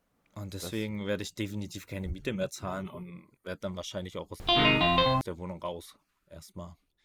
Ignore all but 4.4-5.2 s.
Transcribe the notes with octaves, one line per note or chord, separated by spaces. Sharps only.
F4
C3 D#3 G#3
D#4
F2 F4
C5
C3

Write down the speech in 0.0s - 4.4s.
Und deswegen werde ich definitiv keine Miete mehr zahlen und werde dann wahrscheinlich auch aus